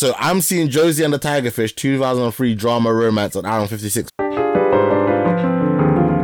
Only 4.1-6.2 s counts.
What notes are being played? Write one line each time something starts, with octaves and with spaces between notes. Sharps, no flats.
D4 G4
F4 G#4
G3 B4
G#2 C5
D4 C5
F4 B4
F3 B4
C4
D3
D#2 G#4
F3 F4
F4